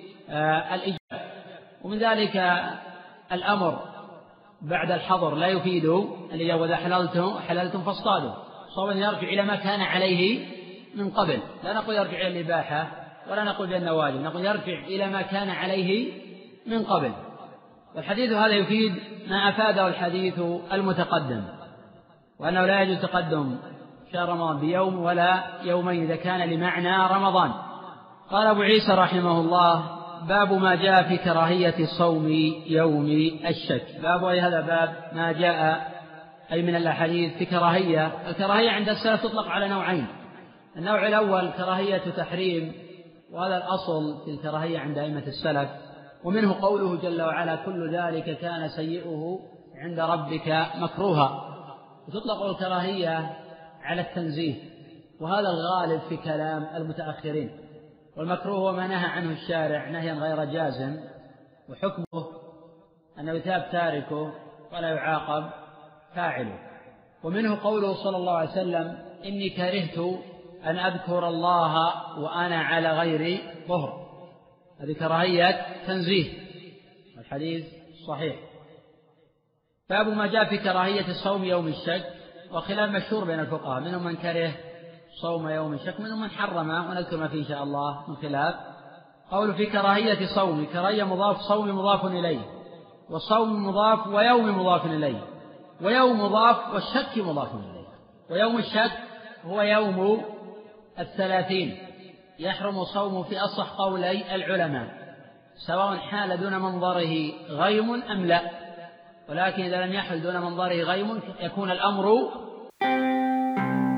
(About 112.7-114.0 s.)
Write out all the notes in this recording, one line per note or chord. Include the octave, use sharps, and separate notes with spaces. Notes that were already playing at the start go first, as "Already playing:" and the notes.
C4 G4
C3 G3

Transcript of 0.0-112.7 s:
آه، الإجابة. ومن ذلك الأمر بعد الحظر لا يفيد الإجابة وإذا حللتم حللتم فاصطادوا. صوبا يرجع إلى ما كان عليه من قبل. لا نقول يرجع إلى الإباحة ولا نقول بأنه واجب نقول يرجع إلى ما كان عليه من قبل. والحديث هذا يفيد ما أفاده الحديث المتقدم. وأنه لا يجوز تقدم شهر رمضان بيوم ولا يومين إذا كان لمعنى رمضان. قال أبو عيسى رحمه الله باب ما جاء في كراهية صوم يوم الشك. باب أي هذا باب ما جاء أي من الأحاديث في كراهية. الكراهية عند السلف تطلق على نوعين. النوع الأول كراهية تحريم وهذا الأصل في الكراهية عند أئمة السلف. ومنه قوله جل وعلا كل ذلك كان سيئه عند ربك مكروها. وتطلق الكراهية على التنزيه وهذا الغالب في كلام المتأخرين. والمكروه هو ما نهى عنه الشارع نهيا غير جازم وحكمه أنه يثاب تاركه ولا يعاقب فاعله. ومنه قوله صلى الله عليه وسلم إني كرهت أن أذكر الله وأنا على غير ظهر. هذه كراهية تنزيه. الحديث صحيح. باب ما جاء في كراهية صوم يوم الشك وخلاف مشهور بين الفقهاء منهم من كره صوم يوم الشك منهم من حرم ونذكر ما فيه إن شاء الله من خلاف. قول في كراهية صوم كراهية مضاف صوم مضاف إليه وصوم مضاف ويوم مضاف إليه ويوم مضاف والشك مضاف إليه. ويوم الشك هو يوم الثلاثين يحرم صومه في أصح قولي العلماء سواء حال دون منظره غيم أم لا. ولكن إذا لم يحل دون منظره غيم يكون الأمر